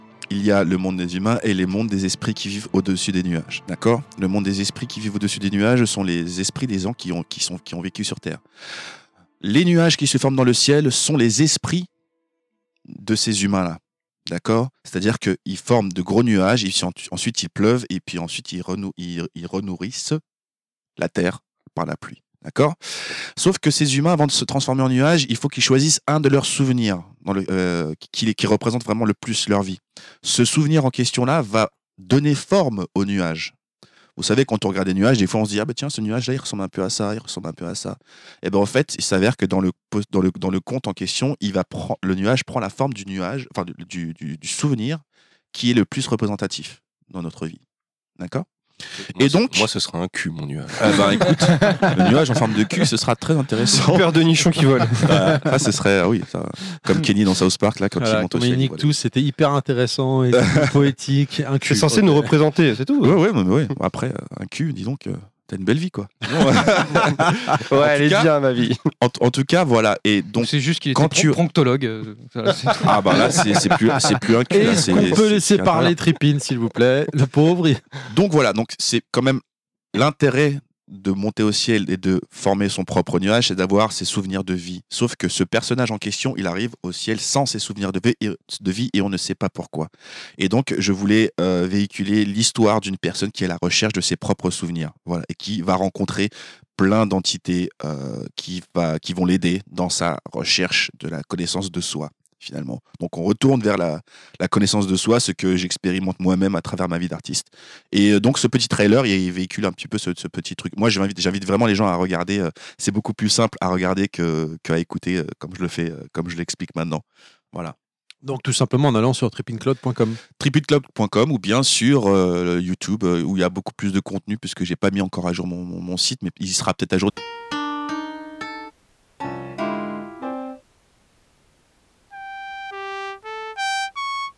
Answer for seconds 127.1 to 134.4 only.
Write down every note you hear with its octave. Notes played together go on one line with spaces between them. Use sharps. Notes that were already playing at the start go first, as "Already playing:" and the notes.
A#4
D4
D#4
A4
C2 F3 C#4 A5
G#2 D3 G#3 E4 F4 G4
C4 C5 D5 G#5
G5
G4
A4
G5
C#6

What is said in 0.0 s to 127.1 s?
Il y a le monde des humains et les mondes des esprits qui vivent au-dessus des nuages. D'accord? Le monde des esprits qui vivent au-dessus des nuages sont les esprits des gens qui ont, qui, sont, qui ont vécu sur Terre. Les nuages qui se forment dans le ciel sont les esprits de ces humains-là. D'accord? C'est-à-dire qu'ils forment de gros nuages, ensuite ils pleuvent, et puis ensuite ils, renou- ils renourrissent la terre par la pluie. D'accord? Sauf que ces humains, avant de se transformer en nuages, il faut qu'ils choisissent un de leurs souvenirs dans le, euh, qui, qui représente vraiment le plus leur vie. Ce souvenir en question-là va donner forme au nuage. Vous savez, quand on regarde des nuages, des fois on se dit Ah bah tiens, ce nuage-là, il ressemble un peu à ça, il ressemble un peu à ça. Et ben en fait, il s'avère que dans le, dans le, dans le conte en question, il va prendre le nuage prend la forme du nuage, enfin du, du- du souvenir qui est le plus représentatif dans notre vie. D'accord? Moi, Et ce- donc- Moi, ce sera un cul, mon nuage. Ah bah écoute, le nuage en forme de cul, ce sera très intéressant. Peur de nichons qui volent. Ah, ah, ce serait, ah oui, ça, comme Kenny dans South Park, là, quand il monte au comme ciel. tous, c'était hyper intéressant et poétique. Un C'est censé nous représenter, c'est tout. Ouais, ouais, mais ouais. Après, euh, un cul, dis donc, euh, t'as une belle vie, quoi. Ouais, elle est cas- bien, ma vie. En, en tout cas, voilà. Et donc, c'est juste qu'il pro- tu- pronctologue. euh, voilà, ah bah là, c'est c'est plus, c'est plus un cul. là, c'est- peut laisser parler Tripin, s'il vous plaît? Le pauvre. Donc voilà, donc c'est quand même l'intérêt de monter au ciel et de former son propre nuage, c'est d'avoir ses souvenirs de vie. Sauf que ce personnage en question, il arrive au ciel sans ses souvenirs de vie et, on ne sait pas pourquoi. Et donc, je voulais euh, véhiculer l'histoire d'une personne qui est à la recherche de ses propres souvenirs, voilà, et qui va rencontrer plein d'entités euh, qui, qui vont l'aider dans sa recherche de la connaissance de soi finalement. Donc on retourne vers la, connaissance de soi, ce que j'expérimente moi-même à travers ma vie d'artiste. Et euh, donc ce petit trailer, il véhicule un petit peu ce, petit truc. Moi, j'invite, vraiment les gens à regarder. euh, c'est beaucoup plus simple à regarder que qu'à écouter, euh, comme je le fais, comme je l'explique maintenant. Voilà. Donc tout simplement en allant sur tripincloud.com. tripitclub.com ou bien sur euh, YouTube euh, où il y a beaucoup plus de contenu puisque j'ai pas mis encore à jour mon, site mais il sera peut-être à jour